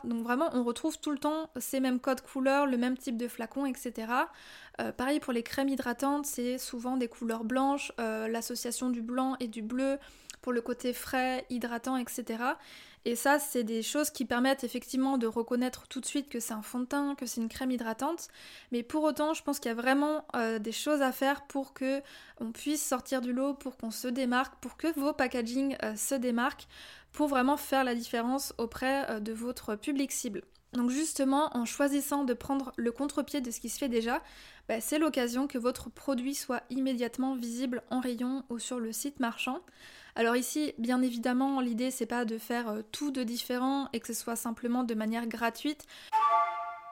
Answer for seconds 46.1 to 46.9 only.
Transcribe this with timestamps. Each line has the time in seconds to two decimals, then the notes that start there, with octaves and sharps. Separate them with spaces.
46.13 A5
46.21 D6
46.29 F5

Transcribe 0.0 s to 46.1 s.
Donc vraiment on retrouve tout le temps ces mêmes codes couleurs, le même type de flacon, etc. pareil pour les crèmes hydratantes, c'est souvent des couleurs blanches, l'association du blanc et du bleu pour le côté frais, hydratant, etc. Et ça, c'est des choses qui permettent effectivement de reconnaître tout de suite que c'est un fond de teint, que c'est une crème hydratante. Mais pour autant, je pense qu'il y a vraiment euh, des choses à faire pour que on puisse sortir du lot, pour qu'on se démarque, pour que vos packaging euh, se démarquent, pour vraiment faire la différence auprès euh, de votre public cible. Donc justement, en choisissant de prendre le contre-pied de ce qui se fait déjà, bah, c'est l'occasion que votre produit soit immédiatement visible en rayon ou sur le site marchand. Alors ici, bien évidemment, l'idée c'est pas de faire euh, tout de différent et que ce soit simplement de manière gratuite,